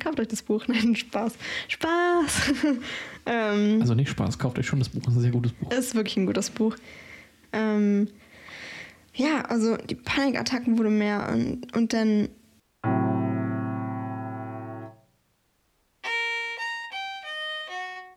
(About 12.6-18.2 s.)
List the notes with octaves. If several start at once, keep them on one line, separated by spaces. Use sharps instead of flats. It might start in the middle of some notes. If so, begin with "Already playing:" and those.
A2 C3 F#3
A#4
A#5
G5
D#5
F#4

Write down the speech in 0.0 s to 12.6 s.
Kauft euch das Buch. Nein, Spaß. Spaß. ähm, Also nicht Spaß, kauft euch schon das Buch, das ist ein sehr gutes Buch. ist wirklich ein gutes Buch. Ähm, ja, also die Panikattacken wurde mehr und, und dann,